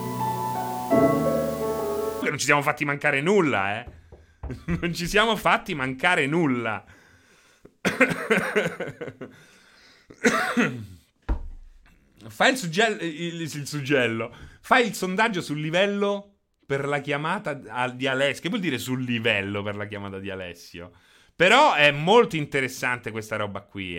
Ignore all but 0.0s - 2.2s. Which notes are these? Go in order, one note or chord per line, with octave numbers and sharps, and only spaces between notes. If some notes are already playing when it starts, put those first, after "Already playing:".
Already playing: B2 F#3 A3 A5 B5
A5
F#5
D#2 D#3 A3 C#4 E5
C#5
A4
G#4
A4